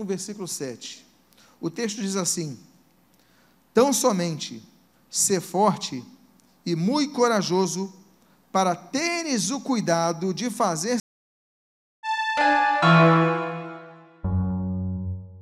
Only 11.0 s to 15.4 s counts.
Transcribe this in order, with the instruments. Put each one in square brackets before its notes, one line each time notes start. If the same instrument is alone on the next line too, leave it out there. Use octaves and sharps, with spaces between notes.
[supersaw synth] A5
[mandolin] D4 G#5
[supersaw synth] E3 [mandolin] F4 C#6 E6
[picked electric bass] F#2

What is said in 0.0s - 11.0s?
1, versículo 7. O texto diz assim: Tão somente ser forte e muito corajoso para teres o cuidado de fazer